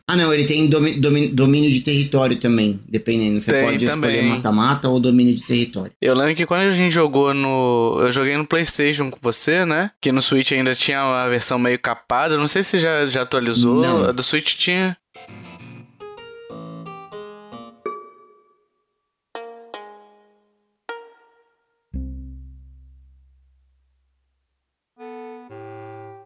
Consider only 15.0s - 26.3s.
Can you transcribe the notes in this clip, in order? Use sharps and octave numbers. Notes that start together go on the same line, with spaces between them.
A4 C5 F5 F#5
G#2 B2 F3 G3
F2 F3 A#3 B3 D4 E4
A#2 C#3 F3
G#4
A#4
A1
G4
G#3
A#2
G#4
A#3
G#3
A#4
C2 C4
B3 A4
A2 G4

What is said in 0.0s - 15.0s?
Ah, não, ele tem domi, domi, domínio de território também, dependendo. Você tem pode também. escolher mata-mata ou domínio de território. Eu lembro que quando a gente jogou no. Eu joguei no PlayStation com você, né? Que no Switch ainda tinha uma versão meio capada. Não sei se já, já atualizou. Não. A do Switch tinha.